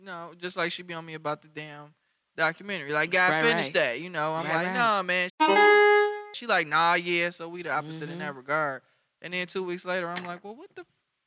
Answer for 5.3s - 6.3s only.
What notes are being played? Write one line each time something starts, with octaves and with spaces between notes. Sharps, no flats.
D#4
G3
G#4